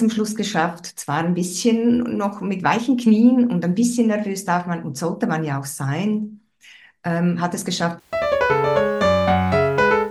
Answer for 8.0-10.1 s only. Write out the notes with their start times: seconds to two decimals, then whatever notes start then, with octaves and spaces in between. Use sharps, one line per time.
8.13 E5
8.22 D5
8.32 C#5
8.41 B4
8.49 C#3 A4
8.64 D5
8.76 G#3 C#5
9.01 F#2 D5
9.27 F#2 F#5
9.52 C#3 E5
9.78 G#3 B4
9.91 A4